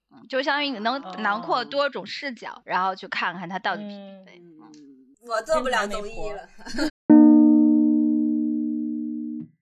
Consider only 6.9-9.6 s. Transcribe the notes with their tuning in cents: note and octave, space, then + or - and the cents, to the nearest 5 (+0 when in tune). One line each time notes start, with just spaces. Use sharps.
A#3 +20 D#4 -40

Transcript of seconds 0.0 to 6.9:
嗯，就相当于你能囊括哦多种视角，然后去看看它到底匹嗯不匹配。嗯我做不了综艺了，